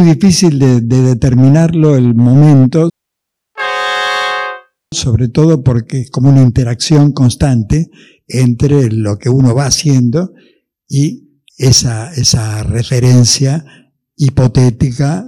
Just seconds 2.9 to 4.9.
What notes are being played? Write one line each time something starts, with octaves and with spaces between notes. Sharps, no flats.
F#4 G#4 C5 C#5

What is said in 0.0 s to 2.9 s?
difícil de, de, determinarlo el momento,